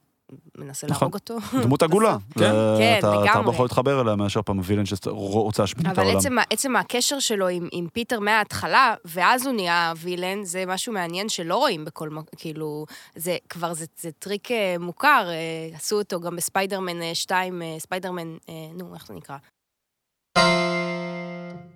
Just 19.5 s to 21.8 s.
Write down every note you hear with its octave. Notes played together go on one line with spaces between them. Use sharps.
F3 F4 E5 A#5 C6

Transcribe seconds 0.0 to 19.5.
מנסה נכון. להרוג אותו. דמות עגולה. כן. זה- כן, אתה- אתה לגמרי. לא יכול להתחבר אליה מאשר פעם וילן שרוצה להשמיד את אבל העולם. ה- עצם הקשר שלו עם, עם פיטר מההתחלה, ואז הוא נהיה וילן, זה משהו מעניין שלא רואים בכל מקום, כאילו, זה כבר, זה, זה טריק אה, מוכר, אה, עשו אותו גם בספיידרמן אה, 2, אה, ספיידרמן, אה, נו, איך זה נקרא?